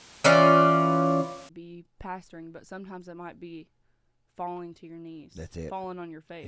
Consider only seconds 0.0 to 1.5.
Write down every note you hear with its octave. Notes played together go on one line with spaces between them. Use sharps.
E3 C#4 F4 D5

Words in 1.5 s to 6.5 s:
be pastoring. But sometimes it might be falling to your knees, That's it. falling on your face.